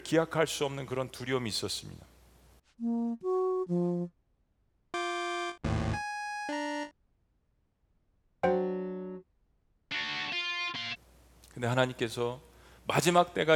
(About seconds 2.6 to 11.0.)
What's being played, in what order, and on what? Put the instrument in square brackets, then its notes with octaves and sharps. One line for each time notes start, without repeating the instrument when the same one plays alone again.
[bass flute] A#3
F#4
F3
[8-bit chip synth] F4 D6 G6
G#1 D#2 A2
G#5
D4 A#5
[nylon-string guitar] F#3 D4 [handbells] C5 F#5 G5
[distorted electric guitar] D4 F#4
F4
A#3 C6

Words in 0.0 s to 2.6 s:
기약할 수 없는 그런 두려움이 있었습니다.